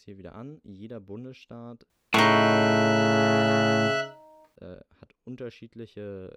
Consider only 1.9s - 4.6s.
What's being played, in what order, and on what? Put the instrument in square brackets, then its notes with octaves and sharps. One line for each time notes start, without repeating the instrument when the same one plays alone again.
[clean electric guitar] A2 [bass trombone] C#3 [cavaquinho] D#4 C#6 [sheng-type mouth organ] E5 F#6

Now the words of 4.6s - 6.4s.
äh, hat unterschiedliche